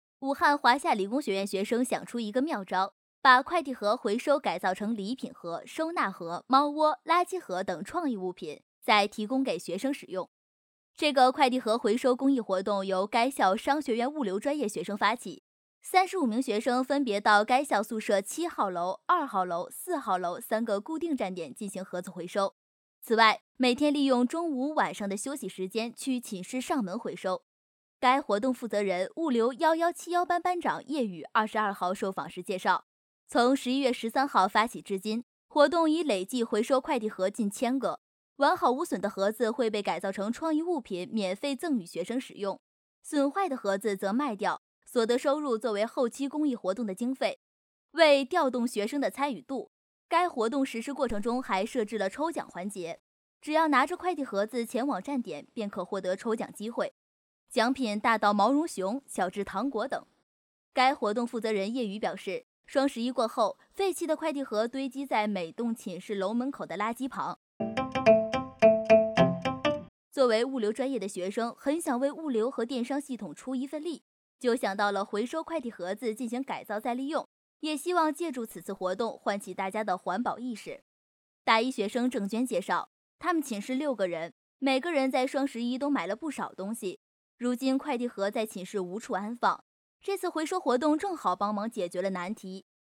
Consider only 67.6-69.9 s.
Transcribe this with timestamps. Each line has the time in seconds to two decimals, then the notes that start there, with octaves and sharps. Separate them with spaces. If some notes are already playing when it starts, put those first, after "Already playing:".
Already playing: A2 G3
67.77 C4
67.95 C4
68.07 A3
68.34 C4
68.63 A3
68.90 A3
69.17 C3 F3 C4
69.45 C4
69.65 D4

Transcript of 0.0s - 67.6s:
武汉华夏理工学院学生想出一个妙招，把快递盒回收改造成礼品盒、收纳盒、猫窝、垃圾盒等创意物品，再提供给学生使用。这个快递盒回收公益活动由该校商学院物流专业学生发起，三十五名学生分别到该校宿舍七号楼、二号楼、四号楼三个固定站点进行盒子回收。此外，每天利用中午、晚上的休息时间去寝室上门回收。该活动负责人物流幺幺七幺班班长叶宇二十二号受访时介绍，从十一月十三号发起至今，活动已累计回收快递盒近千个，完好无损的盒子会被改造成创意物品，免费赠与学生使用；损坏的盒子则卖掉，所得收入作为后期公益活动的经费。为调动学生的参与度，该活动实施过程中还设置了抽奖环节，只要拿着快递盒子前往站点，便可获得抽奖机会。奖品大到毛绒熊，小至糖果等。该活动负责人叶宇表示，双十一过后，废弃的快递盒堆积在每栋寝室楼门口的垃圾旁。